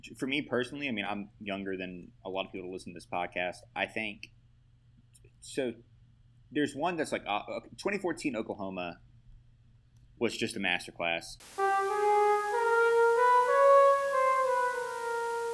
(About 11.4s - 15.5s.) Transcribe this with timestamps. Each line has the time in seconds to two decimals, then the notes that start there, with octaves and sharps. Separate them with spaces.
11.58 G4
11.90 G#4
12.53 A#4
13.17 B4
13.49 C#5
14.13 C5
14.44 B4
14.75 A#4